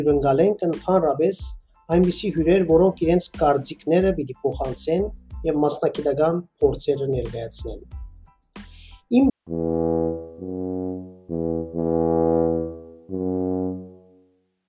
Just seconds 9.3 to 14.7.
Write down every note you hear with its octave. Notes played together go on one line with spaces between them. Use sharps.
E2
F#2
E2
E2
F#2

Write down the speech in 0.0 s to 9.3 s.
հյուրընկալենք ընդհանրապես այնպիսի հյուրեր, որոնք իրենց կարծիքները պիտի փոխանցեն եւ մասնակիտական փորձերը ներկայացնեն։ Իմ